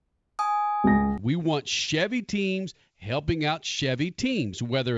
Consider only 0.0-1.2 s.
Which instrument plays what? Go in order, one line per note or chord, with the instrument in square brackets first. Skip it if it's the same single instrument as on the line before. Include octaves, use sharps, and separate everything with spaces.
[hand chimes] G#5 D#6
[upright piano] C#2 A#6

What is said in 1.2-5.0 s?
We want Chevy teams helping out Chevy teams, whether